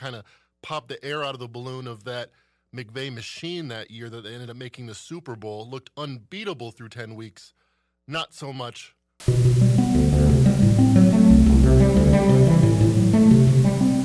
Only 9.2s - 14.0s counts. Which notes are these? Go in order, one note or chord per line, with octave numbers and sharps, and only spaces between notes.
B2
B2
G3
B3
D2
D2
C3
G3
A2
C4
F#3
A3
C2
C2
C3
G3
D2
G3
C3
E3
A2
A2
F#3
A3
C3
C3
G3
C4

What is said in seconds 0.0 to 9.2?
kind of popped the air out of the balloon of that McVay machine that year that they ended up making the Super Bowl. Looked unbeatable through 10 weeks. Not so much